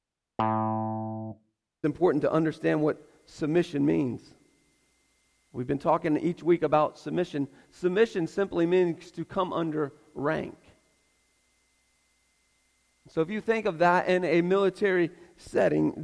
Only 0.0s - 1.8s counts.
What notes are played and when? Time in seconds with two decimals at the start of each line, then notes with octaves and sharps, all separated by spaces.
0.39 A2